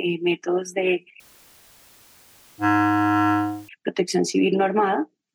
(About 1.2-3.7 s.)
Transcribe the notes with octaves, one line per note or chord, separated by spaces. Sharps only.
G#2